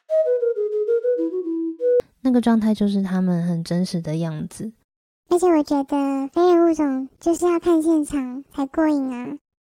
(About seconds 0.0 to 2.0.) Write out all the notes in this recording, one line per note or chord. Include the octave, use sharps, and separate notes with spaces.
D#5
B4
A#4
G#4
G#4
A#4
B4
E4
F#4
E4
B4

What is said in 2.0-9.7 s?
那个状态就是他们很真实的样子。而且我觉得非人物种就是要看现场才过瘾啊。